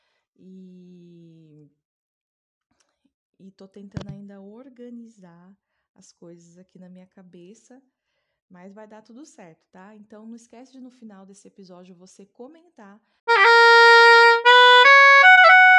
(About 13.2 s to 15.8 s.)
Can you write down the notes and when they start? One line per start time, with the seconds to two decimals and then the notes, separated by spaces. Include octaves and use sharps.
13.28 A#4
13.37 G4
13.45 A#4
14.46 B4
14.84 C#5
15.23 F#5
15.37 F#5
15.44 E5
15.49 F#5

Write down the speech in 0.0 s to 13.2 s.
e e tô tentando ainda organizar as coisas aqui na minha cabeça, mas vai dar tudo certo, tá? Então não esquece de no final desse episódio você comentar